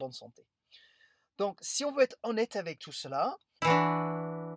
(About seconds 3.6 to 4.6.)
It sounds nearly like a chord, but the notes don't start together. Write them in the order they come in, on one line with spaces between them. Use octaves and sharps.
E4 E3 F#4 D4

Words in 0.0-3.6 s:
bonne santé. Donc si on veut être honnête avec tout cela,